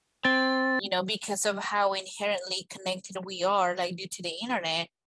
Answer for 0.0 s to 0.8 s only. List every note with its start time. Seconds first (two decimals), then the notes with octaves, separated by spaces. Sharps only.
0.25 C4 A6